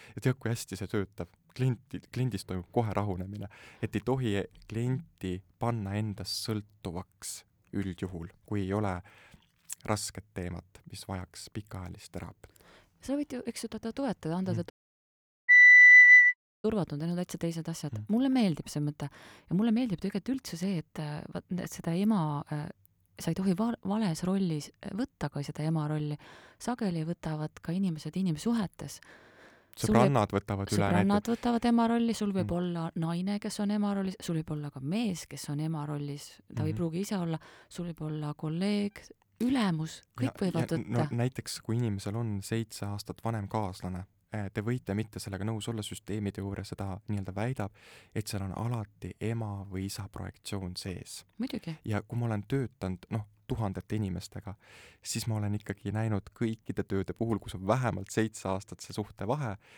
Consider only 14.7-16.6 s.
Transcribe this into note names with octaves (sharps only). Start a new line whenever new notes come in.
B6